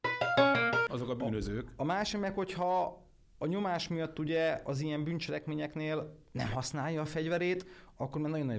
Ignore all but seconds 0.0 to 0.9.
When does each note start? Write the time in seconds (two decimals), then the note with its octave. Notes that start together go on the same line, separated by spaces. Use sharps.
0.04 B4
0.21 F5
0.37 C#4
0.55 A#3
0.73 A#4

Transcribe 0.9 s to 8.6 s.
Azok a bűnözők. A, a másik meg, hogyha a nyomás miatt ugye az ilyen bűncselekményeknél nem használja a fegyverét, akkor már nagyon nagy